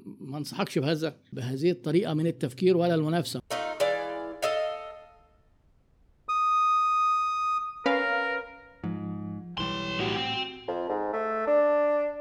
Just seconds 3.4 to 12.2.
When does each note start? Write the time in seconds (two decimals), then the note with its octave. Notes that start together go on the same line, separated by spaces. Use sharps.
3.51 A3 D#4 F4
3.80 E3 G#3 D5 F5
4.42 A4 D#5 F5
6.29 D#6
7.86 C#4 A#4 B4 F5
8.84 G#2 F3
9.58 B1 E3 G3 C#5 C6
9.99 A2 B3 F#4 G4
10.16 C4
10.68 F2
10.89 G#2
11.13 A3
11.47 D4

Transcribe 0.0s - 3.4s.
ما انصحكش بهذا بهذه الطريقة من التفكير ولا المنافسة.